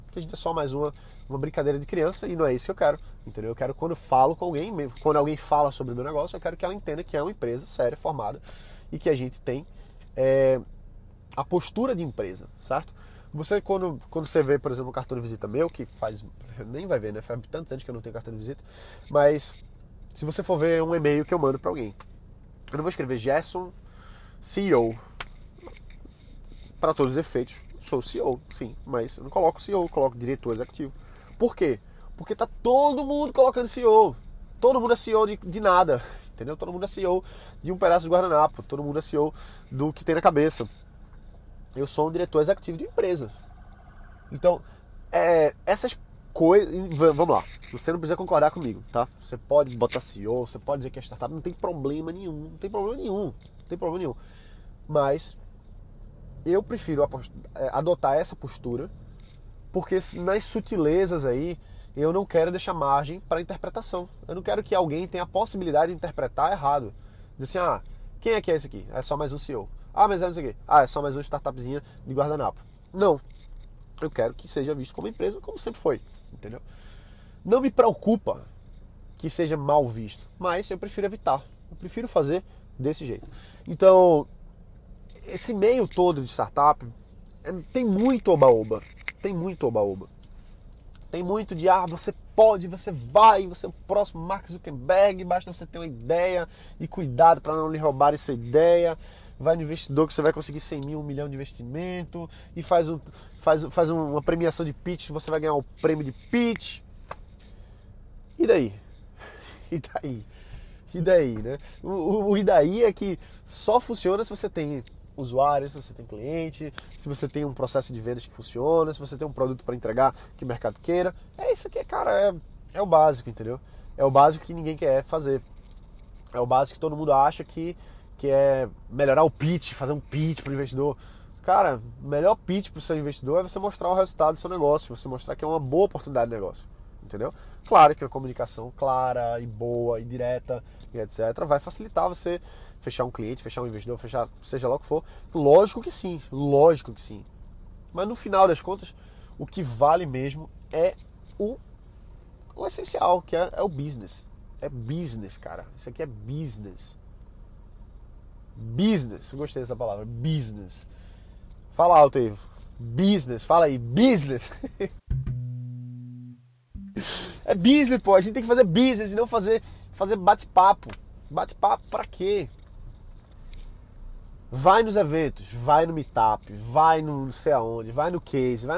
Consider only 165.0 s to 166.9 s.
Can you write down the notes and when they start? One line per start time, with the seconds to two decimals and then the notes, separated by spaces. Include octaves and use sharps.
165.10 C3
165.27 B2
166.75 G3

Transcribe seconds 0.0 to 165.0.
Que a gente é só mais uma, uma brincadeira de criança e não é isso que eu quero. Entendeu? Eu quero quando eu falo com alguém, quando alguém fala sobre o meu negócio, eu quero que ela entenda que é uma empresa séria, formada e que a gente tem é, a postura de empresa, certo? Você, quando, quando você vê, por exemplo, um cartão de visita meu, que faz. Nem vai ver, né? Faz tantos anos que eu não tenho cartão de visita. Mas, se você for ver um e-mail que eu mando para alguém, eu não vou escrever Gerson, CEO. Para todos os efeitos, sou CEO, sim. Mas eu não coloco CEO, coloco diretor executivo. Por quê? Porque tá todo mundo colocando CEO. Todo mundo é CEO de, de nada entendeu? Todo mundo é CEO de um pedaço de guardanapo, todo mundo é CEO do que tem na cabeça. Eu sou um diretor executivo de empresa. Então, é, essas coisas. Vamos lá, você não precisa concordar comigo, tá? Você pode botar CEO, você pode dizer que é startup, não tem problema nenhum, não tem problema nenhum, não tem problema nenhum. Mas eu prefiro é, adotar essa postura, porque nas sutilezas aí eu não quero deixar margem para interpretação. Eu não quero que alguém tenha a possibilidade de interpretar errado. Dizer assim, ah, quem é que é esse aqui? É só mais um CEO. Ah, mas é não sei quê. Ah, é só mais uma startupzinha de guardanapo. Não. Eu quero que seja visto como empresa, como sempre foi. Entendeu? Não me preocupa que seja mal visto, mas eu prefiro evitar. Eu prefiro fazer desse jeito. Então, esse meio todo de startup é, tem muito oba-oba. Tem muito oba-oba. Tem muito de, ah, você pode, você vai, você é o próximo Mark Zuckerberg, basta você ter uma ideia e cuidado para não lhe roubarem sua ideia. Vai no investidor que você vai conseguir 100 mil, um milhão de investimento e faz, um, faz, faz uma premiação de pitch, você vai ganhar o prêmio de pitch. E daí? E daí? E daí, né? O, o, o e daí é que só funciona se você tem usuário, se você tem cliente, se você tem um processo de vendas que funciona, se você tem um produto para entregar que o mercado queira. É isso aqui, cara, é, é o básico, entendeu? É o básico que ninguém quer fazer. É o básico que todo mundo acha que, que é melhorar o pitch, fazer um pitch para o investidor. Cara, o melhor pitch para o seu investidor é você mostrar o resultado do seu negócio, você mostrar que é uma boa oportunidade de negócio entendeu? Claro que a comunicação clara e boa e direta e etc vai facilitar você fechar um cliente, fechar um investidor, fechar seja lá o que for. Lógico que sim, lógico que sim. Mas no final das contas, o que vale mesmo é o, o essencial, que é, é o business. É business, cara. Isso aqui é business. Business. Eu gostei dessa palavra. Business. Fala alto aí. Business, fala aí, business.